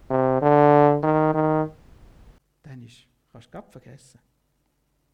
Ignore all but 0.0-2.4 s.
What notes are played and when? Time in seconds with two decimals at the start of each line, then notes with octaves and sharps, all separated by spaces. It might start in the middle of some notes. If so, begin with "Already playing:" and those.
0.10 C3
0.42 D3
1.03 D#3
1.34 D#3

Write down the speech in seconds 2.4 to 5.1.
dann ist, kannst du es vergessen.